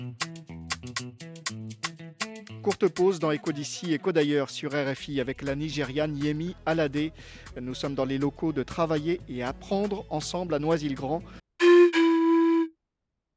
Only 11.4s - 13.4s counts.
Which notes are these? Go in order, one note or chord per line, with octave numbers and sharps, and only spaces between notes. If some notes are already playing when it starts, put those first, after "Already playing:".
F4
E4